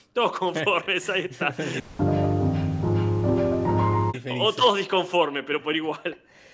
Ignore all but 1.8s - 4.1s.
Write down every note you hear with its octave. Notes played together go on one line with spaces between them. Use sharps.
G2 D3 F3 F5
D#5
D5
D#5
F2 D#3
G#2 F3
F2 C3 F3 D5
D5
D#5
G#2 F3 A#5
C6
A#5